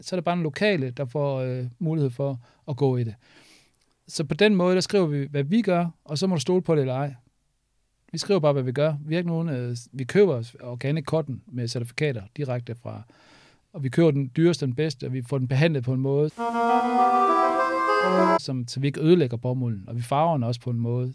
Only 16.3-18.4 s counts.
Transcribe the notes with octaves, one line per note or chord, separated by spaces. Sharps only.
A#3
A#3
B3
B3
G4
G4
E4
C5
C5
C5
G#4
F#3
E4